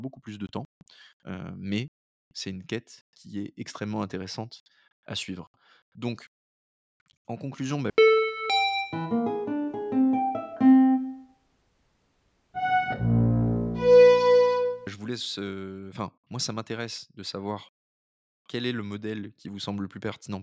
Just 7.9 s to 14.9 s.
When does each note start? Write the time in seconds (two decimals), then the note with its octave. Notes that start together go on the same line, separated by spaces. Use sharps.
7.98 A4
8.50 G5
8.93 E3
9.11 A#3
9.26 G#4
9.47 D4
9.74 G#4
9.92 C4
10.13 G5
10.35 E5
10.60 C4
12.58 F#5
12.98 A#1
13.81 B4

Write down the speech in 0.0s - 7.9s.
beaucoup plus de temps, euh, mais c'est une quête qui est extrêmement intéressante à suivre. Donc, en conclusion, bah,